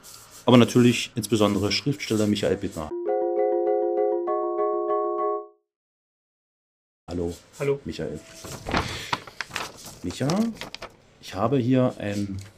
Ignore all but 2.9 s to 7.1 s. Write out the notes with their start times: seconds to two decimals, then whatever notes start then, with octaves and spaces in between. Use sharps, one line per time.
2.91 F4
3.06 G#4 C5 F#5
3.21 F4
3.36 G#4 C5 F#5
3.52 F4
3.66 G#4 C5 F#5
3.82 F4
3.97 G#4 C5 F#5
4.12 F4
4.27 G#4 D#5 F#5 C#6
4.43 F4
4.58 G#4 D#5 F#5 C#6
4.73 F4
4.88 G#4 D#5 F#5 C#6
5.04 F4
5.18 G#4 D#5 F#5 C#6